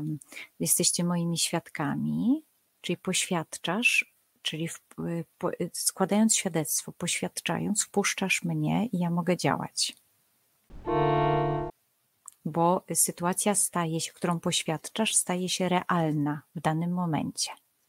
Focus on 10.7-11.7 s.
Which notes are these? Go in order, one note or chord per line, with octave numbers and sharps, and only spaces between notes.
D3 A3 A#3 D#4 F4 A#4